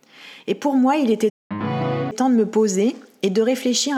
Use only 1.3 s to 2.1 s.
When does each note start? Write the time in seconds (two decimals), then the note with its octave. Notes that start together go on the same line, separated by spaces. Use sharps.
1.51 G#2
1.61 A2 C#3 E3 B3 F#4 B4
1.81 A2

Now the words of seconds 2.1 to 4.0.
temps de me poser et de réfléchir